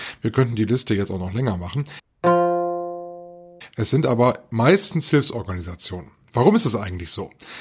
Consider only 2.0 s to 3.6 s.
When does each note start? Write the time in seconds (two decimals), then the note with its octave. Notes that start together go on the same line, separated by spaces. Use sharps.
2.24 F3 F4